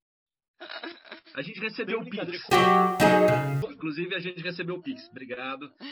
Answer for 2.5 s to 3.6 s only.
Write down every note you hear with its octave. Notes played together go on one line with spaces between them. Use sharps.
F#3 F#4 G4
F#3 D#4 G#4
C#3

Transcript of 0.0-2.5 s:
A gente recebeu o Pix.